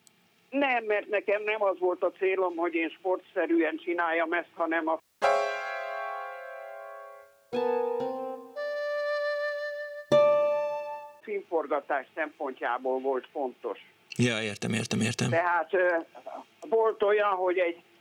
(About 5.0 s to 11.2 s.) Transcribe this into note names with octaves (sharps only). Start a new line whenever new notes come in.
G#4 C5 C#5 E5 F5 G5
B3 A#4 G#5 A5
C4
D5
D5 A5